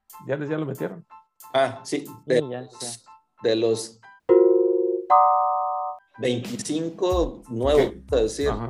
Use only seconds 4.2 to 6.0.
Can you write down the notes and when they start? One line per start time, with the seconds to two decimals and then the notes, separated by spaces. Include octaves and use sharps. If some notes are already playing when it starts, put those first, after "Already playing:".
4.29 F4 F#4 A#4 C5
5.10 D5 F#5 A#5 C6 D6 D#6